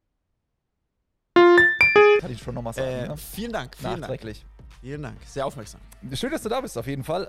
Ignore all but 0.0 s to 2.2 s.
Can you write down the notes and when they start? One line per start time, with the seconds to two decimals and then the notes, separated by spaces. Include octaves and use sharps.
1.36 F4
1.58 A6
1.81 D7
1.96 G#4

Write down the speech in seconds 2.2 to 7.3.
kann ich schon nochmal sagen. Äh, ne? Vielen Dank, vielen Nachträglich. Dank. Vielen Dank, sehr aufmerksam. Schön, dass du da bist, auf jeden Fall.